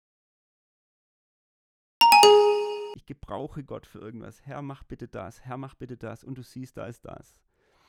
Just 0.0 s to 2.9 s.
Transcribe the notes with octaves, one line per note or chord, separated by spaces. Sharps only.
A#5
G#5
G#4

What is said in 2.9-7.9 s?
Ich gebrauche Gott für irgendwas. Herr, mach bitte das. Herr, mach bitte das. Und du siehst, da ist das.